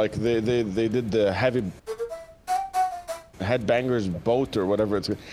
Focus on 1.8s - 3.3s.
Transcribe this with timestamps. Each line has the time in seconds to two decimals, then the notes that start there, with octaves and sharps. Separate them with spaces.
1.87 A4
1.98 A#4
2.10 E5
2.48 F#5
2.56 G5
2.74 F#5
2.91 F5
3.08 E5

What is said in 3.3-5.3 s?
headbangers boat or whatever it's.